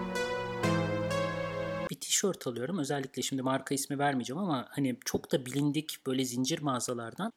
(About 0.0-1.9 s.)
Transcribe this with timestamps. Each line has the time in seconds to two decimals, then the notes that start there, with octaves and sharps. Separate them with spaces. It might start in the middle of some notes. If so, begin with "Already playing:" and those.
Already playing: A#2 F#3 B4
0.15 B4
0.63 G#2 E3 C5
1.11 C#5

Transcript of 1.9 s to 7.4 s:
Bir tişört alıyorum. Özellikle şimdi marka ismi vermeyeceğim ama hani çok da bilindik böyle zincir mağazalardan.